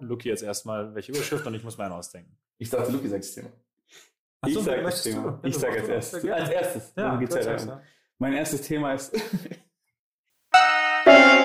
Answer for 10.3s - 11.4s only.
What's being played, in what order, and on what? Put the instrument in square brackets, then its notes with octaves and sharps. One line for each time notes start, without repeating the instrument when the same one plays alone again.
[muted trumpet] D#4 [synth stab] F#5 E6
[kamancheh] C4 C#4 [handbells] F#4 D5 E5 [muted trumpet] F5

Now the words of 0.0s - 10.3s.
Luki jetzt erstmal welche Überschrift und ich muss meinen ausdenken. Ich dachte, Luki sagt das Thema. Ach so, ich sage das Thema. du? Ich sage als Ja, erstes. gerne. Als erstes. Dann geht's ja darum. Mein erstes Thema ist